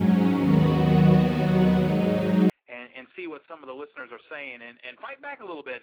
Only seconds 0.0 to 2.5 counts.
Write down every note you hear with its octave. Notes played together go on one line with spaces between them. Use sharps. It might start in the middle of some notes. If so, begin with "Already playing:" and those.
Already playing: G#2 F#3 C#4
D#2 D#3 F#3 B3 F#4
G#2 F#3 D#4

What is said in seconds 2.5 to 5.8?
and, and see what some of the listeners are saying and, and fight back a little bit.